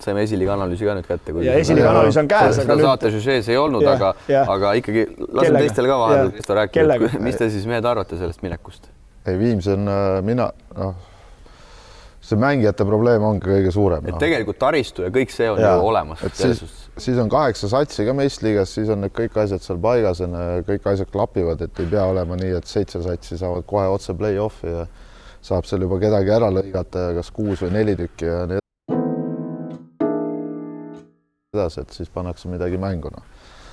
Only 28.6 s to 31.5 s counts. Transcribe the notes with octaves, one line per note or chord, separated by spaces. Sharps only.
D#3 E3 A3 B3 C4 D#4
E3 A#3 D4 D#4 G#4 E5